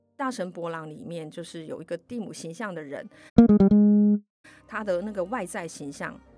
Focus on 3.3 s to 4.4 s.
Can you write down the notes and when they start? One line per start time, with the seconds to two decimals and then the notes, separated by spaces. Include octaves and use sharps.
3.38 A#3
3.49 G#3
3.60 G3
3.71 G#3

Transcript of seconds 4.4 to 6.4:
他的那个外在形象